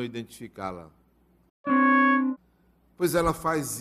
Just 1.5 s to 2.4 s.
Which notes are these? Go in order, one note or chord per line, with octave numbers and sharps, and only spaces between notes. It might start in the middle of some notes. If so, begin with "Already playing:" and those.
C4 D4 C#5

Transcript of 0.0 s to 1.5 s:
identificá-la.